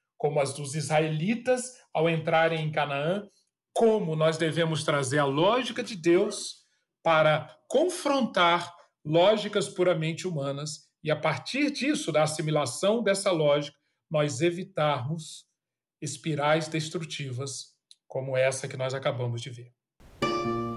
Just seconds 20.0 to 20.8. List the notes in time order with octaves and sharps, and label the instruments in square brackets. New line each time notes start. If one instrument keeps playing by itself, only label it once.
[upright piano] F4 [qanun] D5
[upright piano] A#2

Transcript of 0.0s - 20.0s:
como as dos israelitas ao entrarem em Canaã, como nós devemos trazer a lógica de Deus para confrontar lógicas puramente humanas e a partir disso, da assimilação dessa lógica, nós evitarmos espirais destrutivas como essa que nós acabamos de ver.